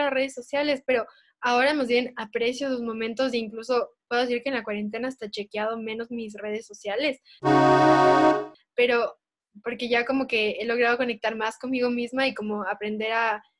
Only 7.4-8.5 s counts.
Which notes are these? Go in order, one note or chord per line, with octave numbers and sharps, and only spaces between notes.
C#3 D#4 F#4